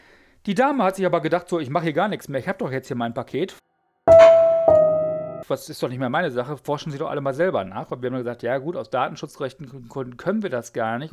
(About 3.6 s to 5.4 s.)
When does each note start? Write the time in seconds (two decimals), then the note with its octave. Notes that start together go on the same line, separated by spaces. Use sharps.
4.08 E5
4.68 D#5